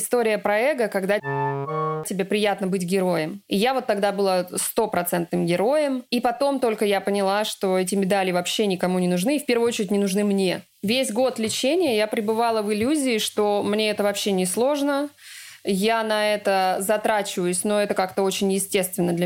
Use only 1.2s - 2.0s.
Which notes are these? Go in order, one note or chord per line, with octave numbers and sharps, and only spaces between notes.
C#3 A5
D#3 D5 C#6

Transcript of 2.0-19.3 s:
тебе приятно быть героем. И я вот тогда была стопроцентным героем. И потом только я поняла, что эти медали вообще никому не нужны, и в первую очередь не нужны мне. Весь год лечения я пребывала в иллюзии, что мне это вообще не сложно, я на это затрачиваюсь, но это как-то очень естественно для